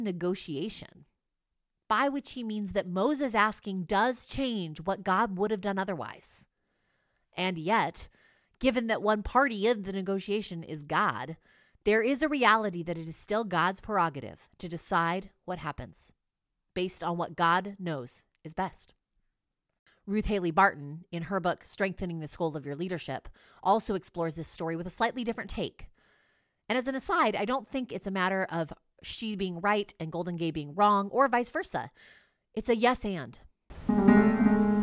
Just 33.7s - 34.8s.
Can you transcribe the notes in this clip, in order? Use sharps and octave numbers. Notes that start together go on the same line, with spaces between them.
G#3
G3
G#3
A3
A3
G#3